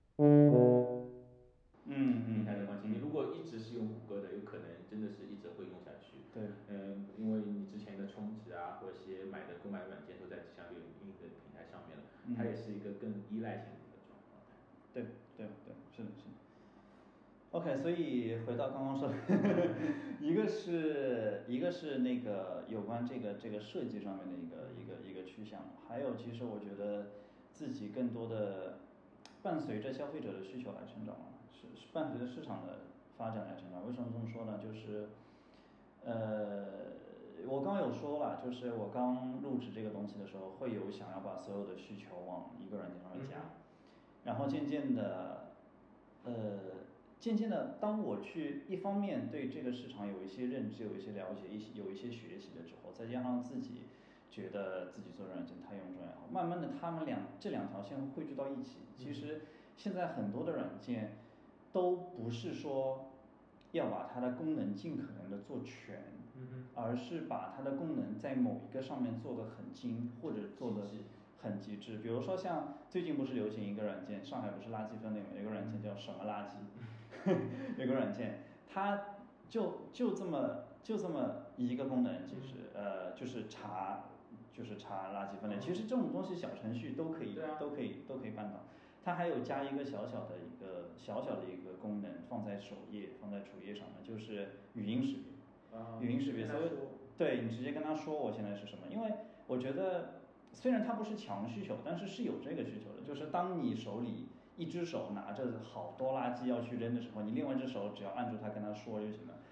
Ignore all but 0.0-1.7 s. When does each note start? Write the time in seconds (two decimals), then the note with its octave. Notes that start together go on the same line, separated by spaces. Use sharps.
0.19 D3
0.51 B2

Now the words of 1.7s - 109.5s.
嗯嗯平台的关系，嗯你如果一直是用谷歌的，有可能真的是一直会用下去。对嗯，因为你之前的充值啊，或者一些买的购买软件都在相对应的平台上面了，嗯它也是一个更依赖性的一个状况。对对对，是的，是的。OK，所以回到刚刚说的，一个是一个是那个有关这个这个设计上面的一个一个一个趋向，还有其实我觉得自己更多的伴随着消费者的需求来成长嘛，是是伴随着市场的发展来成长。为什么这么说呢？就是呃，我刚刚有说了，就是我刚入职这个东西的时候，会有想要把所有的需求往一个软件上面加，然后渐渐的，呃，渐渐的，当我去一方面对这个市场有一些认知、有一些了解、一些有一些学习了之后，再加上自己觉得自己做软件太用重也好，慢慢的他们两这两条线汇聚到一起。其实现在很多的软件都不是说要把它的功能尽可能的做全，嗯而是把它的功能在某一个上面做的很精，或者做的很极致。比如说像最近不是流行一个软件，上海不是垃圾分类嘛，有个软件叫什么垃圾，有个软件，它就就这么就这么一个功能，其实呃就是查就是查垃圾分类。其实这种东西小程序都可以、啊都可以都可以办到。它还有加一个小小的一个小小的一个功能放在首页放在主页上面，就是语音识别。啊语音识别，所以对你直接跟他说我现在是什么，因为我觉得虽然它不是强需求，但是是有这个需求的，就是当你手里一只手拿着好多垃圾要去扔的时候，你另外一只手只要按住它跟他说就行了。